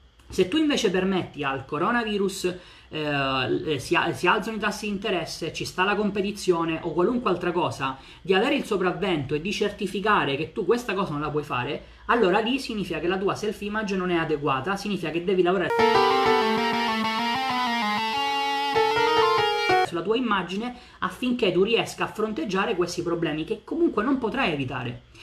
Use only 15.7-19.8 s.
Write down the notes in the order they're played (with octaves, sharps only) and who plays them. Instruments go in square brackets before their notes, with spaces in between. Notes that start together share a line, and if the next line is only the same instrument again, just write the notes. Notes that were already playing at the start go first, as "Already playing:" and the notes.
Already playing: [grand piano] A#4
[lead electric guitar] A#3 [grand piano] A4
[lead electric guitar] B3 [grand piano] G4
[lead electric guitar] C4
[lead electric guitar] B3 [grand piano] A4
[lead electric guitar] A3
A#3
A#3
A3
A3
A#3
C4
B3
A#3
G#3
A3
C#4
[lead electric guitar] C#4 [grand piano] A4
[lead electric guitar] D4 [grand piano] A#4
[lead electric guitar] D#4
[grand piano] A4
[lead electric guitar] F4
[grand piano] G#4 [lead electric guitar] A#4
[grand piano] F#4